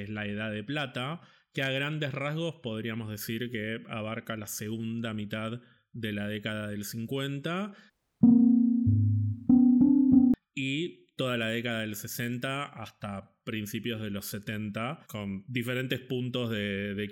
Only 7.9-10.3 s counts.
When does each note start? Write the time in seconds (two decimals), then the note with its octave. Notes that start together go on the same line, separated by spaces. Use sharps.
8.23 A#3 C4
8.86 G#2
9.49 B3 C#4
9.81 C4 D4
10.12 B3 C#4